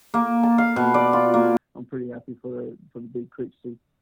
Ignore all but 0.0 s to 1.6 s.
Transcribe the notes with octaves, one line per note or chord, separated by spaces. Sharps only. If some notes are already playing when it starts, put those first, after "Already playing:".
A#3
A5
F5
B2
D5
F4
A#3